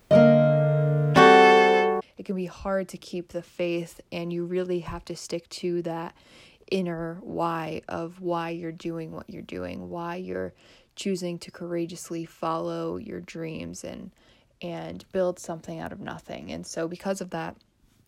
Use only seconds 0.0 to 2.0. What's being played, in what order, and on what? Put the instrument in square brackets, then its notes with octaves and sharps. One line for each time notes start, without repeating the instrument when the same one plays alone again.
[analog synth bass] D3 [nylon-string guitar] A#3 A#4 D#5
[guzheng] G3 F#4 G4 [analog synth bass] C4 [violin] A4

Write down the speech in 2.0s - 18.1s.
It can be hard to keep the faith, and you really have to stick to that inner why of why you're doing what you're doing, why you're choosing to courageously follow your dreams and and build something out of nothing. And so because of that,